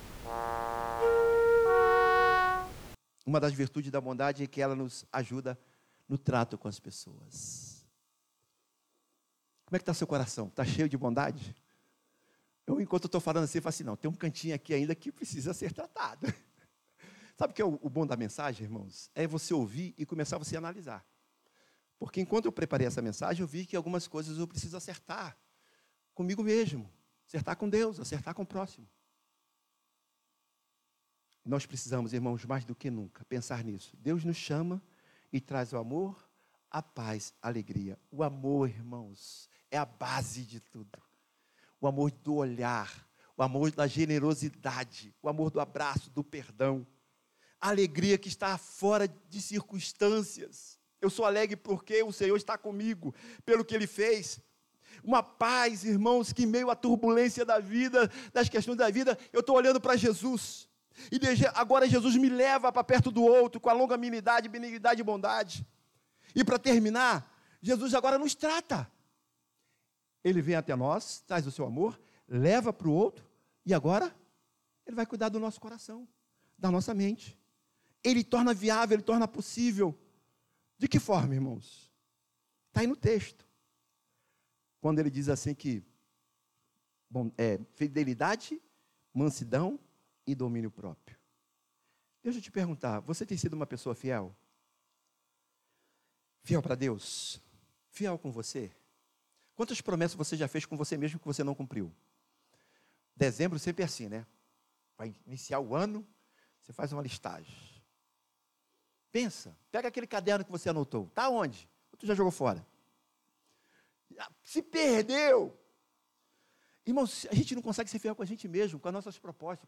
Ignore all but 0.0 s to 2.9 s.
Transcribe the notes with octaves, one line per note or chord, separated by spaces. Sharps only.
A#2
A#4
F#4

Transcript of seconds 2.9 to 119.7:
Uma das virtudes da bondade é que ela nos ajuda no trato com as pessoas. Como é que está seu coração? Está cheio de bondade? Eu, enquanto estou falando assim, eu falo assim, não, tem um cantinho aqui ainda que precisa ser tratado. Sabe o que é o, o bom da mensagem, irmãos? É você ouvir e começar a você analisar. Porque enquanto eu preparei essa mensagem, eu vi que algumas coisas eu preciso acertar comigo mesmo, acertar com Deus, acertar com o próximo. Nós precisamos, irmãos, mais do que nunca, pensar nisso. Deus nos chama e traz o amor, a paz, a alegria. O amor, irmãos, é a base de tudo. O amor do olhar, o amor da generosidade, o amor do abraço, do perdão. A alegria que está fora de circunstâncias. Eu sou alegre porque o Senhor está comigo, pelo que Ele fez. Uma paz, irmãos, que em meio à turbulência da vida, das questões da vida, eu estou olhando para Jesus. E agora Jesus me leva para perto do outro com a longanimidade, benignidade e bondade. E para terminar, Jesus agora nos trata. Ele vem até nós, traz o seu amor, leva para o outro e agora ele vai cuidar do nosso coração, da nossa mente. Ele torna viável, ele torna possível. De que forma, irmãos? Está aí no texto. Quando ele diz assim que bom, é, fidelidade, mansidão e domínio próprio. Deixa eu te perguntar, você tem sido uma pessoa fiel? Fiel para Deus? Fiel com você? Quantas promessas você já fez com você mesmo que você não cumpriu? Dezembro sempre é assim, né? Vai iniciar o ano, você faz uma listagem. Pensa, pega aquele caderno que você anotou. Está onde? Tu já jogou fora? Se perdeu. Irmãos, a gente não consegue ser fiel com a gente mesmo, com as nossas propostas,